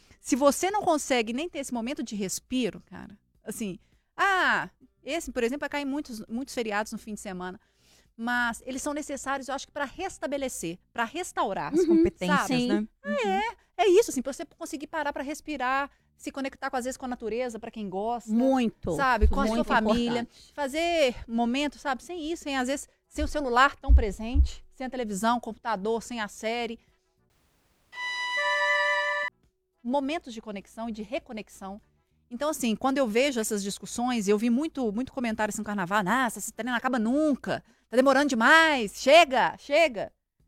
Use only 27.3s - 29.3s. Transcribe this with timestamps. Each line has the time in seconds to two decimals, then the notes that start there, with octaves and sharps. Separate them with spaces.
27.97 B5
28.37 D5